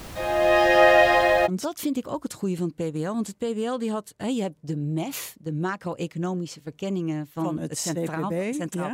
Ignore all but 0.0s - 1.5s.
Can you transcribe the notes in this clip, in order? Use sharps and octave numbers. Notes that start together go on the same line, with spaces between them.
F4 C5 D#5 G#5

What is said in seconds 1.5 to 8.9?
dat, dat vind ik ook het goede van het PBL. Want het PBL die had, hè, je hebt de MEF, de macro-economische verkenningen van, van het, het Centraal, CPB, Centraal ja?